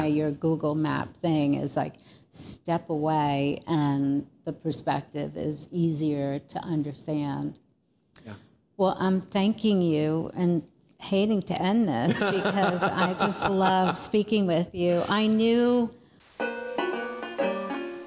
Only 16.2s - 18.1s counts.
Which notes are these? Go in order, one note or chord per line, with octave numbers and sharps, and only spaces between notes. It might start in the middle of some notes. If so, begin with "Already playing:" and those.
A#3 B4 C5
F4 F#4 B5
A#3 B3
F4
G3 A#3 E4 C#5
C#4 F4